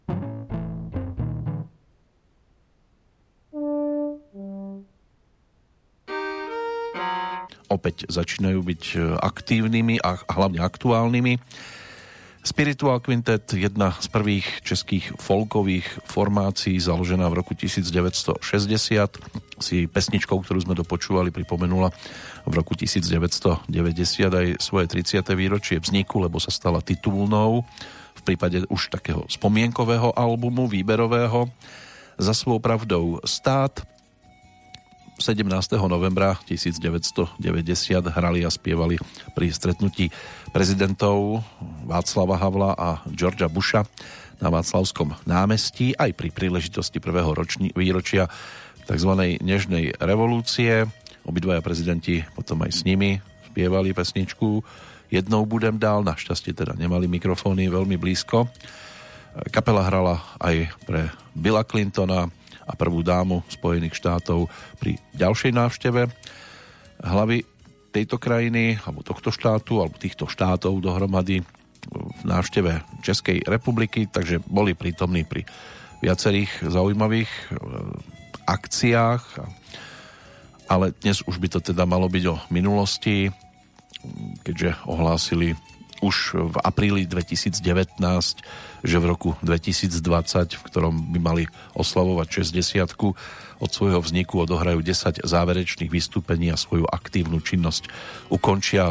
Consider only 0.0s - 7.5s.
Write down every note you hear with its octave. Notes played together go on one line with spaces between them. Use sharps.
G2 C#3 F3 F#3
A2 C#4
E1 A2 E3
D#1 F#2 C4
C2 A#2 D#3
A2 D3 E3
D4
G3
D#4 G4
A#4
F3 F#3